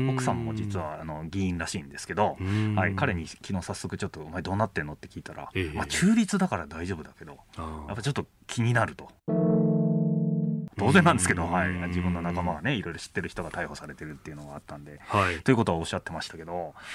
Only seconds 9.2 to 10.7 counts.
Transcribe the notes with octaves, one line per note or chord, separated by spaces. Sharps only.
D#3 F3 A3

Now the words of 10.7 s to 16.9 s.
当然なんですけど、はい、自分の仲間がね、いろいろ知ってる人が逮捕されてるっていうのがあったんで、はい、ということはおっしゃってましたけど、